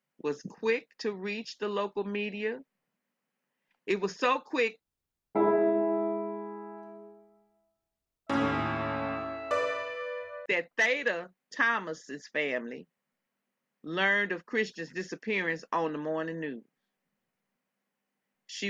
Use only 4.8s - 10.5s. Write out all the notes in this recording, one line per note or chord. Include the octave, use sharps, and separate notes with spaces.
G#3 E4
D#2 A2 C#4 E5
B4 D5 D6